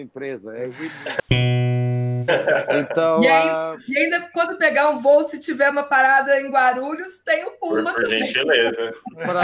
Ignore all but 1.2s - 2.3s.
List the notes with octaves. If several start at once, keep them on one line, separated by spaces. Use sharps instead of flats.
B2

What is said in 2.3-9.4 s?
então, e, aí, uh... e, ainda quando pegar um voo, se tiver uma parada em Guarulhos, tem o Puma por, por gentileza. Para